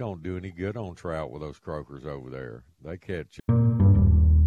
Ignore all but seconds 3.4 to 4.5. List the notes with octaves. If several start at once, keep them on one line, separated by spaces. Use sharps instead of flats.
A#2
G2
D#1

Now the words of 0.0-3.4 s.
don't do any good on trout with those croakers over there. They catch